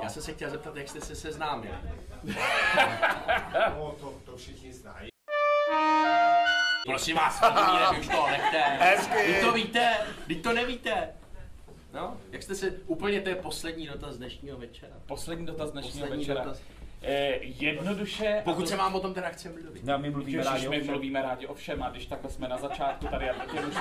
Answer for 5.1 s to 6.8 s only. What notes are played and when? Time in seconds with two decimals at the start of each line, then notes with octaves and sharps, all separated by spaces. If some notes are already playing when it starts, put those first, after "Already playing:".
5.30 D5
5.70 D#4
6.04 F5
6.46 F#6